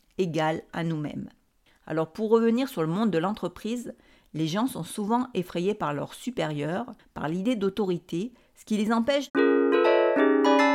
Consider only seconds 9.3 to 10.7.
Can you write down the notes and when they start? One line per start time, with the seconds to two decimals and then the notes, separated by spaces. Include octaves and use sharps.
9.35 C#4 F4 G#4 A#4
9.72 F4 A4 B4
9.84 C#5 D#5 E5 A5
10.16 C#4 D#4 G4 G#4
10.45 C#4 D5 G#5 B5
10.59 A5 E6 A6 C7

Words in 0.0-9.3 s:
égal à nous-mêmes. Alors pour revenir sur le monde de l'entreprise, les gens sont souvent effrayés par leurs supérieurs, par l'idée d'autorité, ce qui les empêche